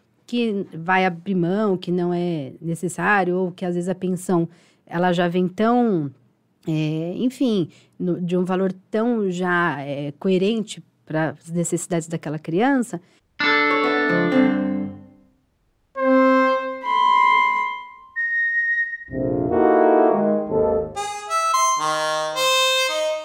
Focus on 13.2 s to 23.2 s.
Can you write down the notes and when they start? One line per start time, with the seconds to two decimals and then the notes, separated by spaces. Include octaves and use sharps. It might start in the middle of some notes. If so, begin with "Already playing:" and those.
13.40 D4 A4
13.71 C#5
13.84 B3 E5
14.09 C#2 F3
14.32 G2 D3 C4
15.98 C4 C5
16.84 B5 C6
18.16 A#6
19.10 A#1 F2 C3
19.49 A#3 D#4 E4 F#4 G4 A4
20.12 D#3 G#3
20.48 G#1 D#2 A4
20.97 G#4
21.30 E5
21.54 C6
21.79 D#3
22.34 C5
22.89 D#4